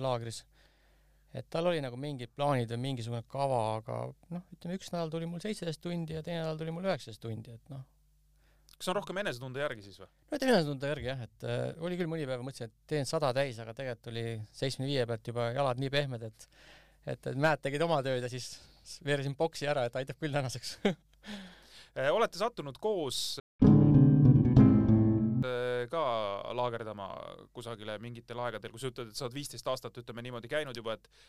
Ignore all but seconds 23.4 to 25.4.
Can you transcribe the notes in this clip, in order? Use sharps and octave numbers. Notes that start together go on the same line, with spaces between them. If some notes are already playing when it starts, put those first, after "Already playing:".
A2 D3 G#3 C4
C3
B2
A2
B2
A2 C3 G#3 C4
A2